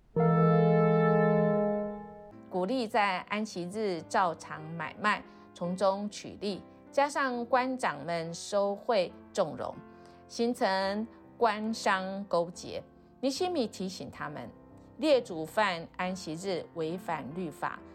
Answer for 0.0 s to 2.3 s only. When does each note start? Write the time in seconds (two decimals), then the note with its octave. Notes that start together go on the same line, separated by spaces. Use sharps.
0.16 E3 G#3 A4 A#4 F5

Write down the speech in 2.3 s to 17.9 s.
鼓励在安息日照常买卖，从中取利，加上官长们收贿纵容，形成官商勾结。尼西米提醒他们。列祖犯安息日，违反律法，